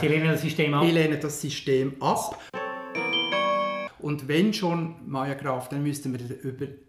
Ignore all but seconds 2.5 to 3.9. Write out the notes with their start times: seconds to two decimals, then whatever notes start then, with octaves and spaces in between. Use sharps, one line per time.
2.53 C4 A4 C#5
2.95 E3 A#3 B3 D7
3.13 G7
3.32 G3 C#6 G#6 C#7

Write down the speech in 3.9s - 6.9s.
Und wenn schon, Maja Graf, dann müssten wir über